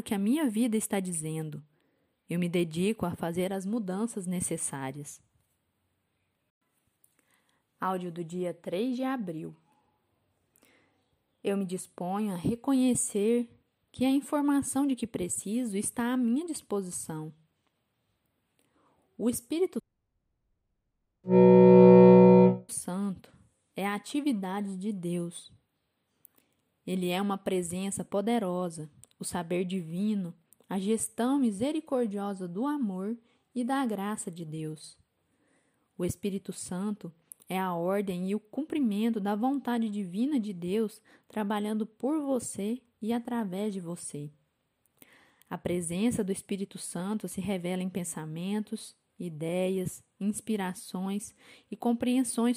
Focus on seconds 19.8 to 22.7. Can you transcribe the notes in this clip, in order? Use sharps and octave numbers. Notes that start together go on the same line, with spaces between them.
B2 F#3